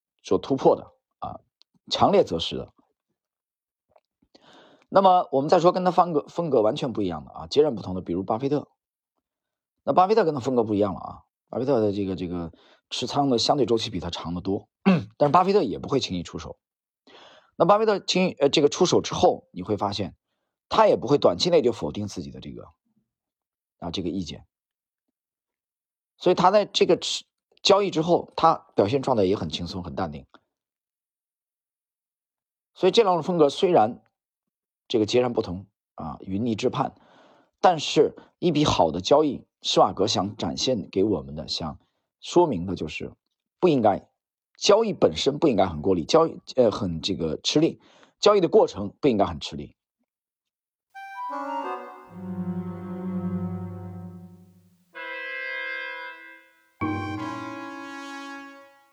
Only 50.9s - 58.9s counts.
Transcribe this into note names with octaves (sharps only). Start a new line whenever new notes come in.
G5
B5
C#4 D4
A#5
B3 F#4 C5
G2 F3 F#3
E4 B4 C5
G2 A#2 D#4 G5 C6
C#4 E4 B5 C6